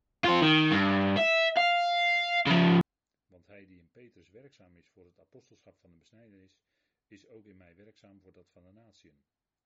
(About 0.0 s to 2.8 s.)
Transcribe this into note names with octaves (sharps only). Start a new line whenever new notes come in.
C4 F4
D#3
G2
E5
F5
C#3 F3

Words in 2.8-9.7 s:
Want hij die in Petrus werkzaam is voor het apostelschap van de besnijdenis, is ook in mij werkzaam voor dat van de natieën.